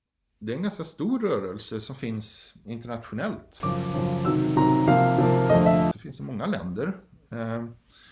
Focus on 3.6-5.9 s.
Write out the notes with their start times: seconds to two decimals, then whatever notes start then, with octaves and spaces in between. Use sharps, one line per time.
3.63 F#2 C#3 F3 D6
3.94 F#2 C#3 F3
4.25 C3 D#3 F#3 E6
4.57 C3 D#3 F#3 A#5
4.87 C3 F3 A#3 F5
5.18 C3 F3 A#3
5.50 F2 D3 F3 A3 D#5
5.66 E5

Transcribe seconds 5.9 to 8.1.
Det finns i många länder. Eh,